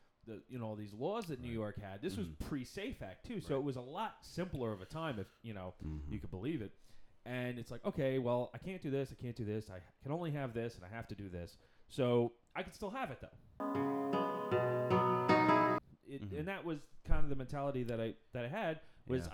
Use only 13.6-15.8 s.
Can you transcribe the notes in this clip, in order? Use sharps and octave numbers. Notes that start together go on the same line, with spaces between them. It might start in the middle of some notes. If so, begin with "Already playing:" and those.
Already playing: G#3 B3 C#4
C#3
G#3 B3
B2
F#3 B3
B2 D#4 F#4
E4 G#4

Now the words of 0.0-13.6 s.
the you know all these laws that New York had. This was Mhm. pre-Safe Act too, so Right. it was a lot simpler of a time if you know Mhm. you could believe it. And it's like, okay, well, I can't do this. I can't do this. I can only have this, and I have to do this. So I could still have it though.